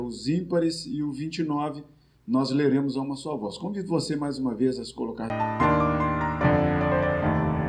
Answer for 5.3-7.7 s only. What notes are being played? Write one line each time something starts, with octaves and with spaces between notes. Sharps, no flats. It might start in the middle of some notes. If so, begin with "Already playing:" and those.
Already playing: A2 A3 D4 D#5 G5
A5
D#2 D#3 A#3 D4 C6
D6
C6
A#5
G1 F2 D3 D5
D5
C5
D5
F1 D#2 D#3 A3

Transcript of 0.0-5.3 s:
os ímpares, e o 29 nós leremos a uma só voz. Convido você mais uma vez a se colocar